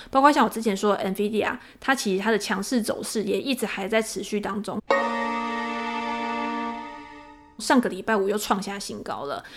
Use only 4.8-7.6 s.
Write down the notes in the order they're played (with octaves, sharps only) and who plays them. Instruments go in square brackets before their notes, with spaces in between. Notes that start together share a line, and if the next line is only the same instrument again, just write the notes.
[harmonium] A#3 [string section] D4 A4 [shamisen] C#5 [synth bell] A#5 D#6 A#6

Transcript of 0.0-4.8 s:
包括像我之前说的 NVIDIA，它其实它的强势走势也一直还在持续当中。